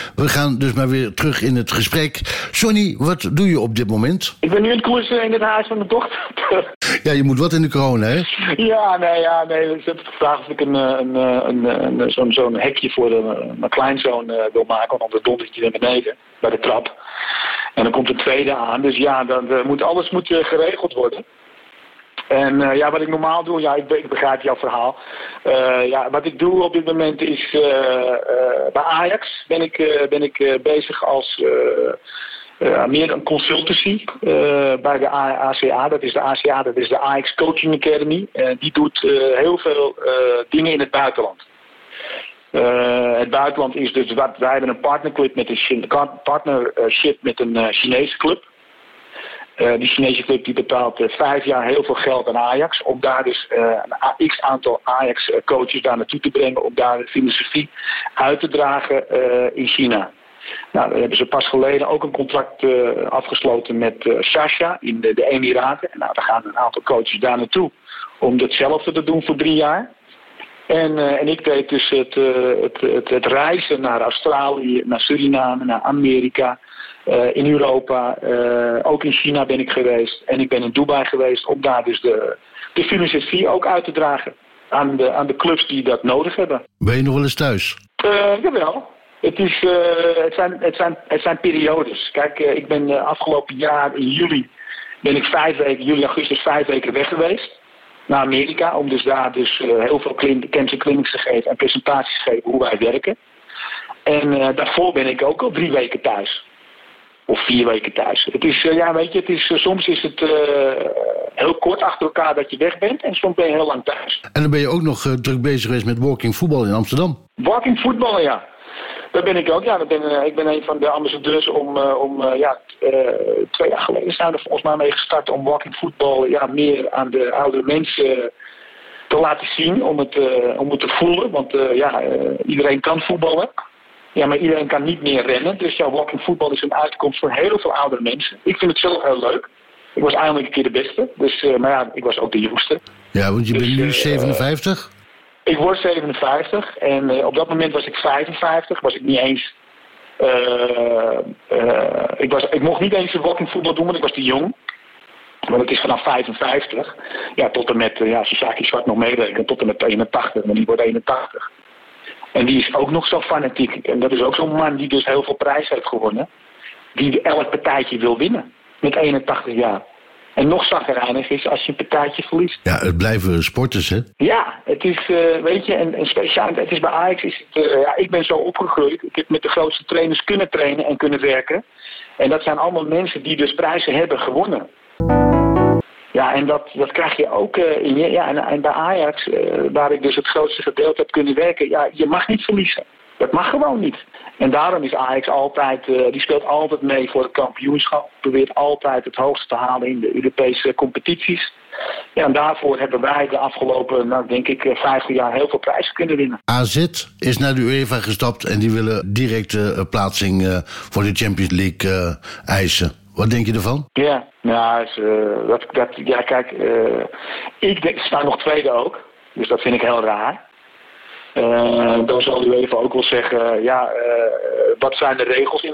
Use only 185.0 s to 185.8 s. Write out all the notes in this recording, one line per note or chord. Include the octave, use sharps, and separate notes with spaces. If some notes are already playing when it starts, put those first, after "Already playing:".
Already playing: B1 A2 E3
B3 D4
C#4 E4
A2 E3 D4 F#4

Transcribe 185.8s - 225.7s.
Ja, en dat, dat krijg je ook eh, in je, ja, en, en bij Ajax, waar ik dus het grootste gedeelte heb kunnen werken, ja, je mag niet verliezen. Dat mag gewoon niet. En daarom is Ajax altijd, eh, die speelt altijd mee voor het kampioenschap. Probeert altijd het hoogste te halen in de Europese competities. Ja, en daarvoor hebben wij de afgelopen, nou denk ik, eh, 50 jaar heel veel prijzen kunnen winnen. AZ is naar de UEFA gestapt en die willen direct eh, plaatsing eh, voor de Champions League eh, eisen. Wat denk je ervan? Ja, nou, is, eh, dat, dat, ja kijk, eh, ik denk, ze staan nog tweede ook. Dus dat vind ik heel raar. Eh, dan zal u even ook wel zeggen, ja, eh, wat zijn de regels in